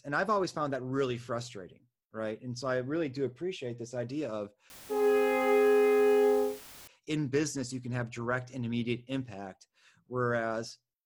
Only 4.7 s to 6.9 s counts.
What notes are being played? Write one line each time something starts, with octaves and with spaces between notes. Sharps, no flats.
C4 G#4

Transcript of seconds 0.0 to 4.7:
And i've always found that really frustrating right? And so i really do appreciate this idea of